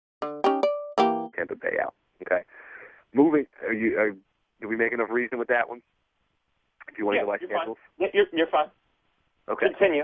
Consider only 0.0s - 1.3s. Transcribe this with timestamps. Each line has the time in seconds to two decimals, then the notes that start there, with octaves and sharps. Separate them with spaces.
0.22 D3
0.44 C#4 D#4 G4
0.63 D5
0.98 E3 A#3 G4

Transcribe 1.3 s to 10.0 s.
Tampa Bay out. Okay, moving. Are you? Are, did we make enough reason with that one? If you want yeah, to go by you're schedules, fine. You're, you're fine. okay. Continue.